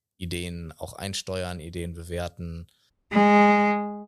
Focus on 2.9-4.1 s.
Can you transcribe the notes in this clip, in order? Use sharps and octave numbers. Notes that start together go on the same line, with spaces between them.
G#3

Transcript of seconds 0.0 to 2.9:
Ideen auch einsteuern, Ideen bewerten,